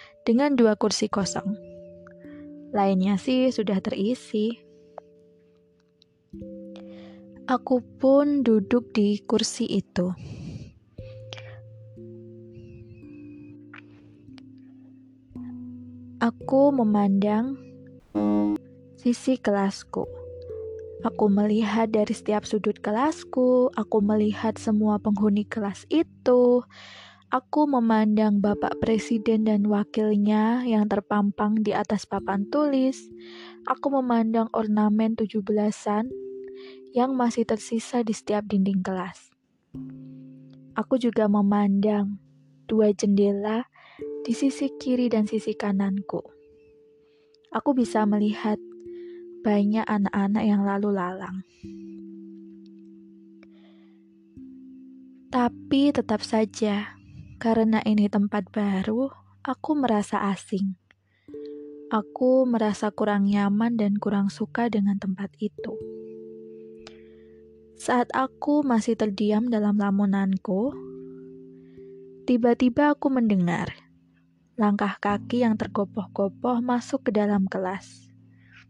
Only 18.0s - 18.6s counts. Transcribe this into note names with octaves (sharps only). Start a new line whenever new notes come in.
G#2